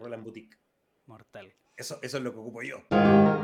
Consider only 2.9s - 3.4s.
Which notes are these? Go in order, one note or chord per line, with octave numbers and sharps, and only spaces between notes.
G#2 D#3 G#3 F4
G4
A#4